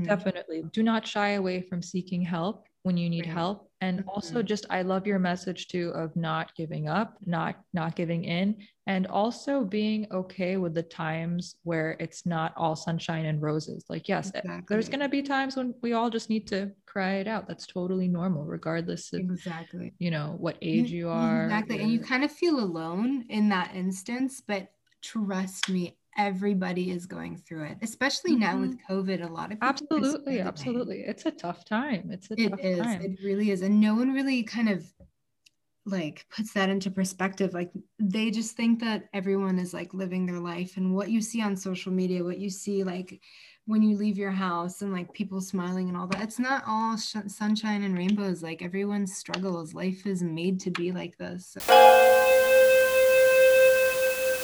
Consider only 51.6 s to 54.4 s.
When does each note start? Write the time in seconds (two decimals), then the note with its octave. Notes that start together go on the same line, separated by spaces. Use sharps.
51.68 A#3 C5 F#5 G#5